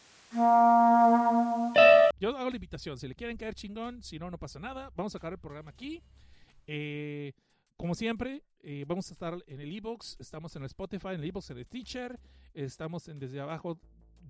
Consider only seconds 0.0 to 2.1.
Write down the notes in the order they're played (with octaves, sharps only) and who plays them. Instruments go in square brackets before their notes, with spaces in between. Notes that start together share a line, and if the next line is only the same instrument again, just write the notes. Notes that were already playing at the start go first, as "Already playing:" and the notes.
[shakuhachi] A#3
[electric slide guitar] D5 E5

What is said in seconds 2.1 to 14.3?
Yo hago la invitación. Si le quieren caer chingón, si no, no pasa nada. Vamos a sacar el programa aquí. Eh, como siempre, eh, vamos a estar en el e-box, estamos en el Spotify, en el e-box, en el Teacher, estamos en Desde Abajo